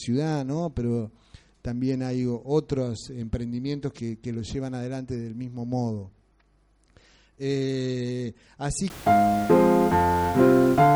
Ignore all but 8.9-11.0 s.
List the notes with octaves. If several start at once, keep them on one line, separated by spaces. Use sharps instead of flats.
G#2 F5
F3 G#3 C4
F2
C3 G3 C4 F4
D3 F5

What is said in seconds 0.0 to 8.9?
ciudad, ¿no? Pero también hay otros emprendimientos que, que lo llevan adelante del mismo modo. Eh, así